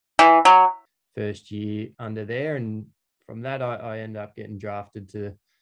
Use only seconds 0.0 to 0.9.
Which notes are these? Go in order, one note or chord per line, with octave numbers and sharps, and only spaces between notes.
E3
F#3